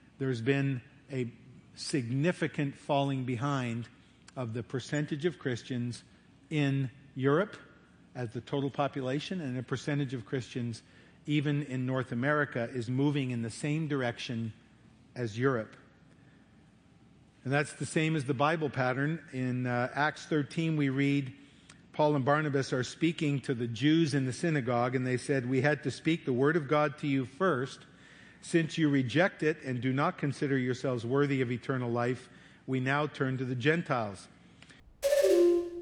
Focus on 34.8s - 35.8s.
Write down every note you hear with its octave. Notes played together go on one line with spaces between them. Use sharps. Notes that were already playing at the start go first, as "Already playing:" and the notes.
C#5
D5
C#5
G4
F4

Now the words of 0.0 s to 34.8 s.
there's been a significant falling behind of the percentage of Christians in Europe as the total population, and a percentage of Christians even in North America is moving in the same direction as Europe. And that's the same as the Bible pattern. In uh, Acts 13, we read Paul and Barnabas are speaking to the Jews in the synagogue, and they said, We had to speak the word of God to you first. Since you reject it and do not consider yourselves worthy of eternal life, we now turn to the Gentiles.